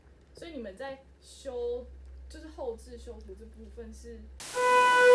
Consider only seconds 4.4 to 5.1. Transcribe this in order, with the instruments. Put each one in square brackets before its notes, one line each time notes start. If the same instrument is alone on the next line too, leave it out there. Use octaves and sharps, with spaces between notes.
[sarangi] B4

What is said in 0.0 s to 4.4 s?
所以你们在修就是后置修图这部分是